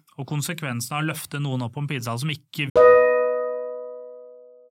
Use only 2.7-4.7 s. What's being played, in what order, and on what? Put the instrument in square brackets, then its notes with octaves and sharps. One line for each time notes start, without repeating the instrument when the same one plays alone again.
[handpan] B4 D#5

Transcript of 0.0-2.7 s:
Og konsekvensen av å løfte noen opp på en pidestall som ikke